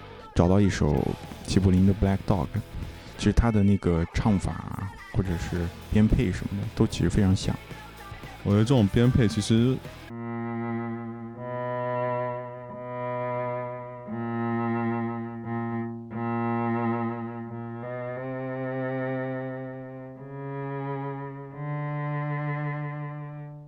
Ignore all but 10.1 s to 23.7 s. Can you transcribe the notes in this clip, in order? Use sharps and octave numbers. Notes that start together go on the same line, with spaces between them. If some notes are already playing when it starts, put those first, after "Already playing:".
Already playing: A#2
B2
B2
A#2
A#2
A#2
A#2
B2
C3
C#3
D3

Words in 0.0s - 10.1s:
找到一首 齐柏林的《Black Dog》，其实他的那个唱法或者是编配什么的，都其实非常像。我觉得这种编配其实